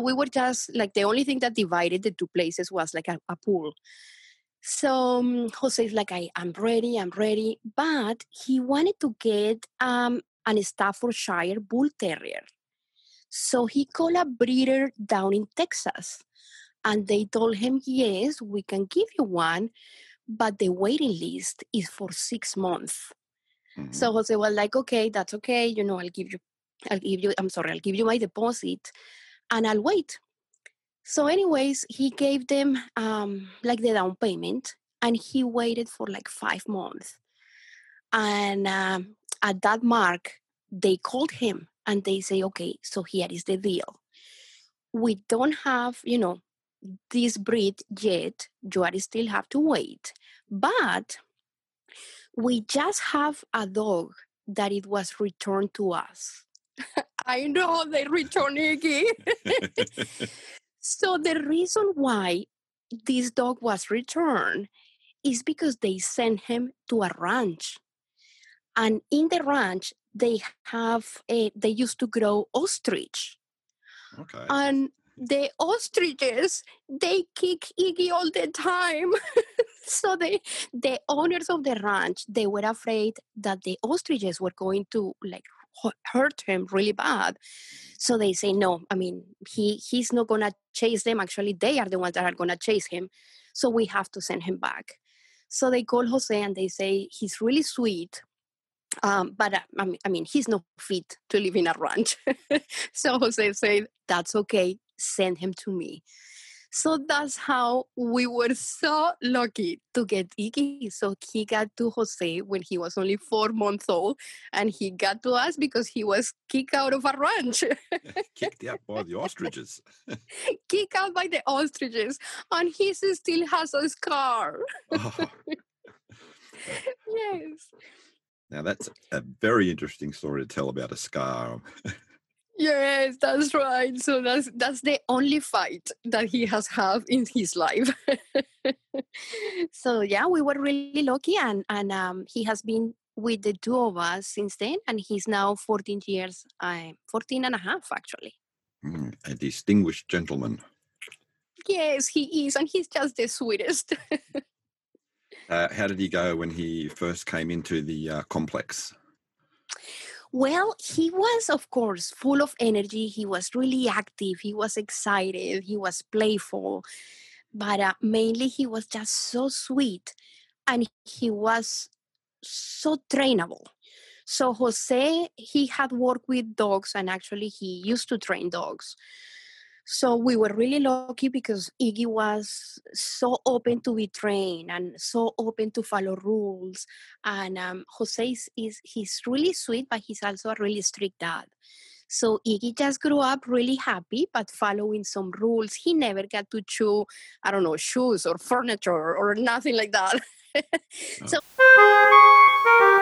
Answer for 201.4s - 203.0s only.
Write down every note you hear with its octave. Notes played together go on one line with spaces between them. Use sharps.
C5
G#4
C#6
A#4
G4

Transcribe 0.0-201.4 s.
we were just like the only thing that divided the two places was like a, a pool. So um, Jose is like, I, I'm ready, I'm ready. But he wanted to get um, an Staffordshire Bull Terrier. So he called a breeder down in Texas. And they told him, yes, we can give you one, but the waiting list is for six months. Mm-hmm. So Jose was like, okay, that's okay. You know, I'll give you, I'll give you, I'm sorry, I'll give you my deposit and I'll wait. So, anyways, he gave them um, like the down payment and he waited for like five months. And um, at that mark, they called him and they say, okay, so here is the deal. We don't have, you know, this breed yet. You still have to wait. But we just have a dog that it was returned to us. I know they returned Iggy. so the reason why this dog was returned is because they sent him to a ranch. And in the ranch, they have a, they used to grow ostrich. Okay. And the ostriches they kick iggy all the time so they the owners of the ranch they were afraid that the ostriches were going to like hurt him really bad. So they say no i mean he he's not gonna chase them. Actually they are the ones that are gonna chase him. So we have to send him back. So they call jose and they say he's really sweet um, but uh, I mean, he's not fit to live in a ranch. so Jose said, that's okay. Send him to me. So that's how we were so lucky to get Iggy. So he got to Jose when he was only four months old, and he got to us because he was kicked out of a ranch. kicked out by the ostriches. kicked out by the ostriches, and he still has a scar. Oh. yes. Now that's a very interesting story to tell about a scar. Yes, that's right. So that's that's the only fight that he has had in his life. so yeah, we were really lucky, and and um, he has been with the two of us since then, and he's now 14 years, uh, 14 and a half actually. Mm, a distinguished gentleman. Yes, he is, and he's just the sweetest. uh, how did he go when he first came into the uh, complex? Well, he was, of course, full of energy. He was really active. He was excited. He was playful. But uh, mainly, he was just so sweet and he was so trainable. So, Jose, he had worked with dogs and actually he used to train dogs. So we were really lucky because Iggy was so open to be trained and so open to follow rules. And um, Jose is, is he's really sweet, but he's also a really strict dad. So Iggy just grew up really happy, but following some rules. He never got to chew, I don't know, shoes or furniture or nothing like that. so